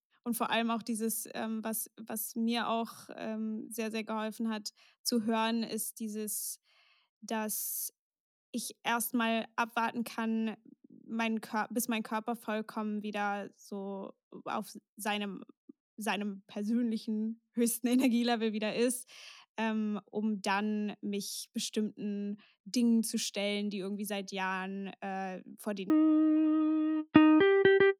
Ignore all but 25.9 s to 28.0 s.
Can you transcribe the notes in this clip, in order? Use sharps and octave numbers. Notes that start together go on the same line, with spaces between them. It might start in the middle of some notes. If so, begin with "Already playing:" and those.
Already playing: D#4
D#4
G4
G4
G4